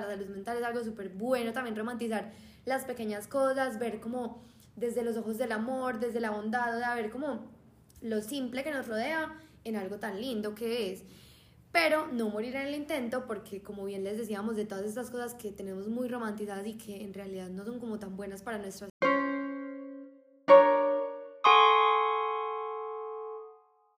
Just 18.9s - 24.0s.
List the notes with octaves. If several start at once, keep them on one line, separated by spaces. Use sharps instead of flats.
C#4 C5
D4 A#4 C#5
A4 F#5 G#5 C6 C#6 D#6